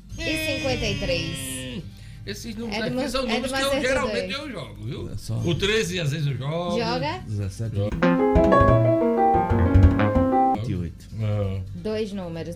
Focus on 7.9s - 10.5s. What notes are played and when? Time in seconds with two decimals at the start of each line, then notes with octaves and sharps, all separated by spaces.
7.92 E3
8.02 F3 C4
8.19 G#4
8.35 F3 E4
8.44 G3
8.52 C3 C#5
8.60 G#2
8.68 A#2 E4
8.85 E4
9.01 A#3
9.17 G4
9.34 G2 F3
9.50 G2 A#2
9.58 F2
9.66 C#4
9.74 G2
9.83 F2 C#4
9.91 G2
9.99 G#2 C5
10.15 F2 C4
10.32 G4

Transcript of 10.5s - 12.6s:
e 28. Ah. dois números.